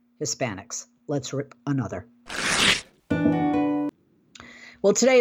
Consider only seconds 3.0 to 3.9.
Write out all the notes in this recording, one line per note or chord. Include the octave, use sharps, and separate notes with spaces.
E3 D4
E3
F#4
D3
D3 B4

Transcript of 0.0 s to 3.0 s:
Hispanics. Let's rip another.